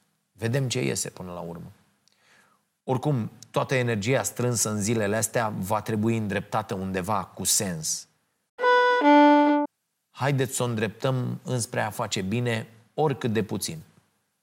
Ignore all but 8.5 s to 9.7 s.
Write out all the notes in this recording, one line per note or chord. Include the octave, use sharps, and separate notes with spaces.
B4
D4